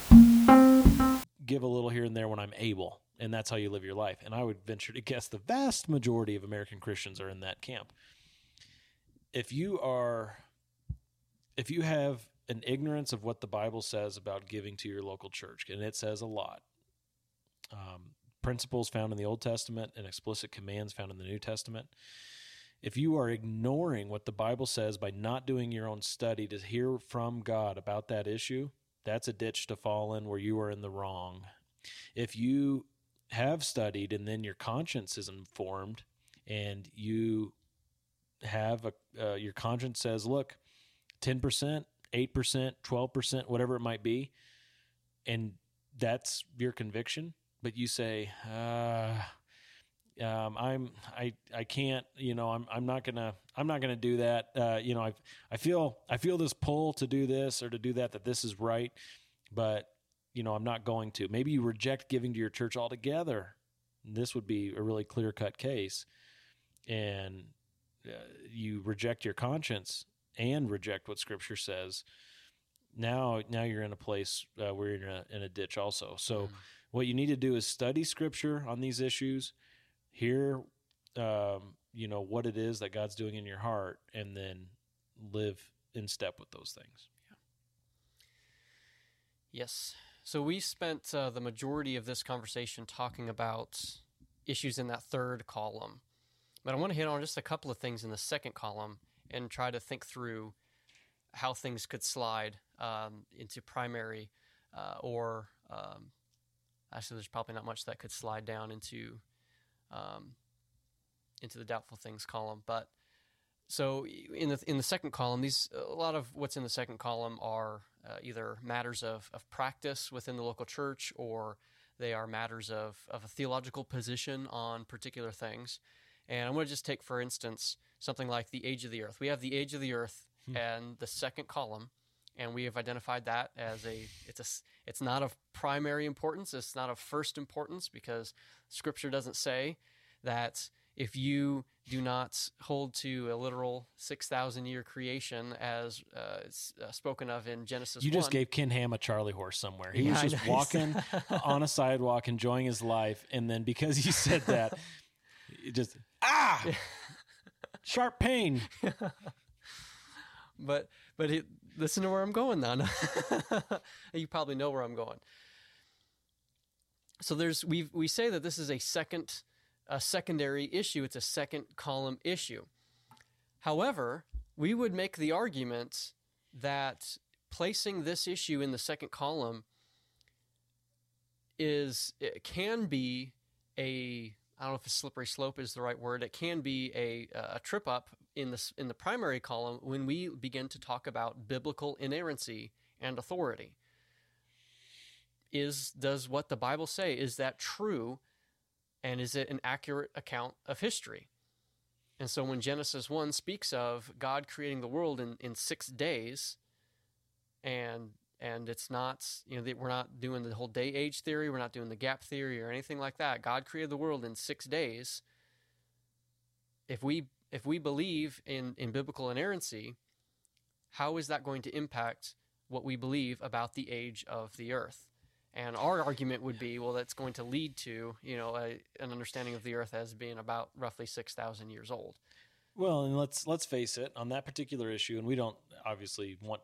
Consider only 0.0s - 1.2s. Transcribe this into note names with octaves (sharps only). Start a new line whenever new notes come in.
A#3
C4
C#4
C4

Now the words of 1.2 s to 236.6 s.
give a little here and there when I'm able, and that's how you live your life. And I would venture to guess the vast majority of American Christians are in that camp. If you are, if you have an ignorance of what the Bible says about giving to your local church, and it says a lot, um, principles found in the Old Testament and explicit commands found in the New Testament. If you are ignoring what the Bible says by not doing your own study to hear from God about that issue, that's a ditch to fall in where you are in the wrong. If you have studied and then your conscience is informed and you have a uh, your conscience says, look, 10%, 8%, 12%, whatever it might be, and that's your conviction, but you say, uh, um, I'm I I can't you know I'm I'm not gonna I'm not gonna do that. Uh, you know I I feel I feel this pull to do this or to do that that this is right but you know I'm not going to. Maybe you reject giving to your church altogether. This would be a really clear cut case. And uh, you reject your conscience and reject what scripture says now now you're in a place uh, where you're in a, in a ditch also. So mm. what you need to do is study scripture on these issues hear um, you know what it is that god's doing in your heart and then live in step with those things. Yeah. yes. So we spent uh, the majority of this conversation talking about issues in that third column. But i want to hit on just a couple of things in the second column and try to think through how things could slide um, into primary uh, or um, actually there's probably not much that could slide down into um, into the doubtful things column but so in the in the second column these a lot of what's in the second column are uh, either matters of, of practice within the local church or they are matters of, of a theological position on particular things and i'm going to just take for instance something like the age of the earth. We have the age of the earth hmm. and the second column and we have identified that as a it's a it's not of primary importance it's not of first importance because scripture doesn't say that if you do not hold to a literal 6000 year creation as uh, uh, spoken of in genesis you 1, just gave ken ham a charlie horse somewhere. He yeah, was just walking on a sidewalk enjoying his life and then because he said that it just ah sharp pain but but he, listen to where I'm going now. you probably know where I'm going. So there's we we say that this is a second a secondary issue. It's a second column issue. However, we would make the argument that placing this issue in the second column is it can be a I don't know if a slippery slope is the right word. It can be a, a trip up in the in the primary column when we begin to talk about biblical inerrancy and authority. Is does what the Bible say is that true, and is it an accurate account of history? And so when Genesis one speaks of God creating the world in, in six days, and and it's not you know we're not doing the whole day age theory we're not doing the gap theory or anything like that. God created the world in six days. If we if we believe in in biblical inerrancy how is that going to impact what we believe about the age of the earth? And our argument would be well that's going to lead to you know a, an understanding of the earth as being about roughly 6000 years old well, and let's let's face it, on that particular issue, and we don't obviously want